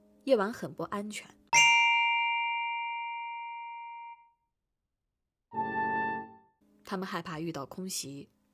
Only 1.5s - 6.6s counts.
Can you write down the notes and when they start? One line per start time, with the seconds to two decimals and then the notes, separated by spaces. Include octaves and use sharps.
1.53 A#5 C7 D7 F7
5.53 F#1 A2 G4 A5